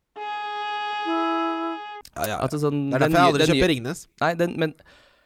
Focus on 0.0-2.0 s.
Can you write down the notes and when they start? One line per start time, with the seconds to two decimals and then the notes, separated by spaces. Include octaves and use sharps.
0.18 G#4
1.05 E4